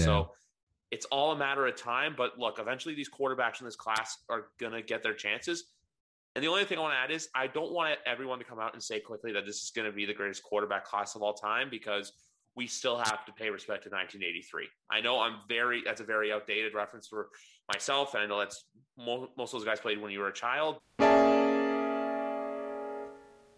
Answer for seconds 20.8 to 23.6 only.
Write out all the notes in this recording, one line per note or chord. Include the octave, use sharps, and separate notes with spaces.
A#3 C#4 G#4 D5 E5 A5